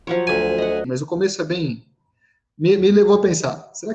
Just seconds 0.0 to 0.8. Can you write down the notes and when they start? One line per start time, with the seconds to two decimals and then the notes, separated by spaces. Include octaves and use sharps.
0.07 F3 F#3 C#5
0.27 D2 G#5
0.58 D#5 F#5